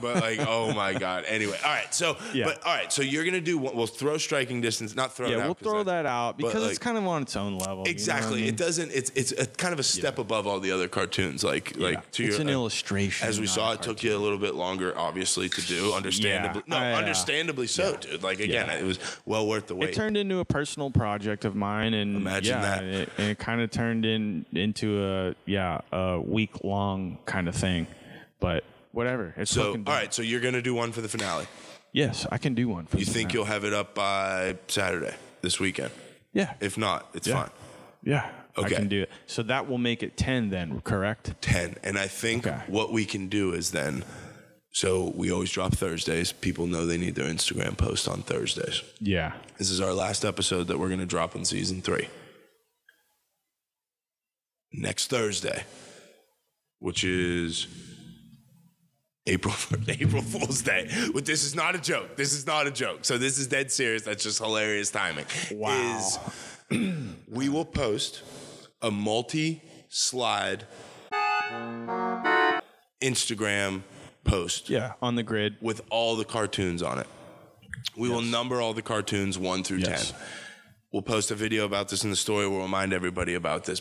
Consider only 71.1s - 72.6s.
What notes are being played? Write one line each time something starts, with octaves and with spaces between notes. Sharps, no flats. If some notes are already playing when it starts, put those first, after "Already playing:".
G#4 F#5 A5 F#6
A#2
F#3 A#3
D#4 F4 F#4 A4 F#5 B5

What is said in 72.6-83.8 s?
Instagram post Yeah, on the grid. with all the cartoons on it. We will number all the cartoons one through Yes. 10. We'll post a video about this in the story. We'll remind everybody about this.